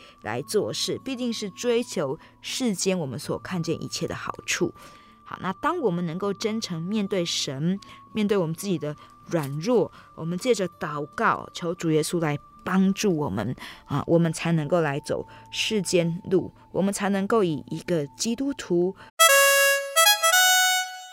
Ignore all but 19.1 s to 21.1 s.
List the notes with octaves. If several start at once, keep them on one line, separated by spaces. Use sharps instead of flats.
E5
C#5
E5
G#5
E5
F#5